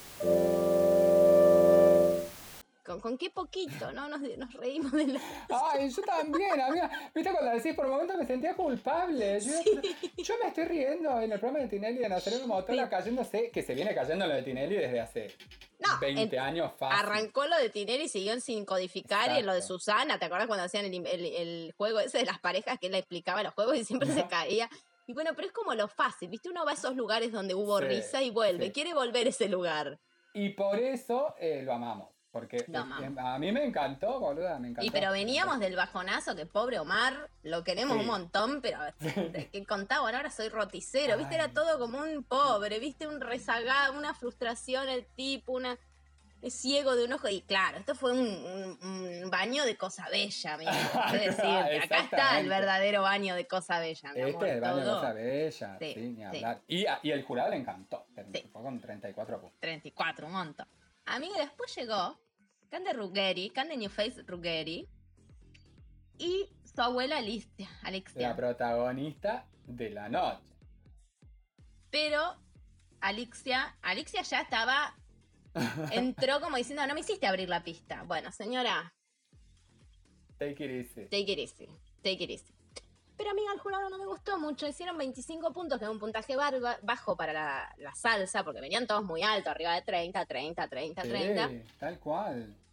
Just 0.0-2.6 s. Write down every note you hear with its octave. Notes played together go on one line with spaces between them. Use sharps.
F2 G3 D5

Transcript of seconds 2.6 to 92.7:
¿Con, con qué poquito? ¿No? Nos, nos reímos de la... Ay, yo también, amiga. Viste cuando decís, por momentos me sentía culpable. Yo, yo me estoy riendo en el programa de Tinelli de Nazareno Motola Sí. cayéndose, que se viene cayendo lo de Tinelli desde hace No, 20 en- años fácil. Arrancó lo de Tinelli y siguió sin codificar y en lo de. Susana, ¿te acuerdas cuando hacían el, el- el juego ese de las parejas que él le explicaba los juegos y siempre se caía? Y bueno, pero es como lo fácil, ¿viste? Uno va a esos lugares donde hubo Sí, risa y vuelve, quiere volver a ese lugar. Y por eso eh, lo amamos. Porque a mí me encantó, boluda, me encantó. Y pero veníamos del bajonazo, que pobre Omar, lo queremos Sí. un montón, pero que contaba, ahora soy roticero, ¿viste? Era todo como un pobre, ¿viste? Un rezagado, una frustración el tipo, una... Ciego de un ojo. Y claro, esto fue un, un- un baño de cosa bella. Quiero decirte, Acá está el verdadero baño de cosa bella, mi amor. Este es el baño de. Cosa Bella, Sí, sí, ni sí. hablar. Y, a- y el jurado le encantó. Fue con 34 puntos. 34, un montón. Amigo, después llegó Cande Ruggeri, Cande New Face Ruggeri. Y su abuela Alicia. La Alexia. protagonista de la noche. Pero Alexia, Alexia ya estaba. Entró como diciendo, no me hiciste abrir la pista. Bueno, señora, Take it easy. take it easy. Take it easy. Pero a mí al jurado no me gustó mucho. Hicieron 25 puntos, que es un puntaje bajo para la, la salsa, porque venían todos muy altos, arriba de 30, 30, 30, 30. Sí, tal cual.